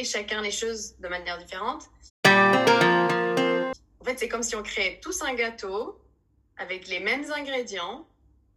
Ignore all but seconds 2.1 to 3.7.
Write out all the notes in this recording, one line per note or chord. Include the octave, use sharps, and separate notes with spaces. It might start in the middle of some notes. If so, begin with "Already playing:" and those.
A#2 G3 G4
C4
A#3 A#4
F3
F3
C4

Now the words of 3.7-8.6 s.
En fait, c'est comme si on créait tous un gâteau avec les mêmes ingrédients.